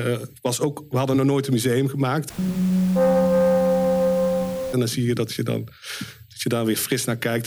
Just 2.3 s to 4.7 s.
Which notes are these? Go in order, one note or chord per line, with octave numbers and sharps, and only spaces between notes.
F#3
C4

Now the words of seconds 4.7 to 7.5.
En dan zie je dat je dan, dat je daar weer fris naar kijkt.